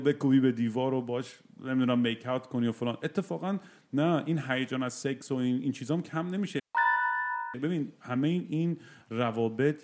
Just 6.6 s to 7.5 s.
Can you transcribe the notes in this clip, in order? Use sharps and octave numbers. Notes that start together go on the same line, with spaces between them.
A#5 B5 F#6 A6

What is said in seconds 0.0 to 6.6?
بکوبی به دیوار و باش نمی‌دونم میک اوت کنی و فلان. اتفاقا نه این هیجان از سکس و این, این چیزام کم نمیشه.